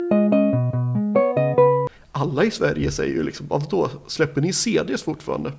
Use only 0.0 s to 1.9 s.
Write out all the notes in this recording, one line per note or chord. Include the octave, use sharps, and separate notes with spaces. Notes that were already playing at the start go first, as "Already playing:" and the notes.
Already playing: F4
G#3 D#5
C#4 D#5
B2
B2
G#3
B3 C#5
C#3 D#5
C#3 B4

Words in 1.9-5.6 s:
Alla i Sverige säger ju liksom, vadå, släpper ni CDs fortfarande?